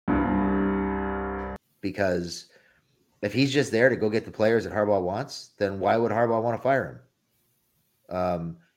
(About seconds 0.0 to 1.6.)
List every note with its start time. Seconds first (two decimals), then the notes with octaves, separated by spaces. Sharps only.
0.08 C2 G2